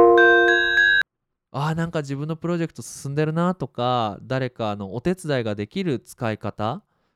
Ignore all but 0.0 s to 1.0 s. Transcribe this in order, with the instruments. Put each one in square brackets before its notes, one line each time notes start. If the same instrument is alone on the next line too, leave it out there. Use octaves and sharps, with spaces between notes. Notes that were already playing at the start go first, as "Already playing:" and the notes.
Already playing: [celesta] F4 A#4 F5 C6
[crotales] G6
G#6
G#6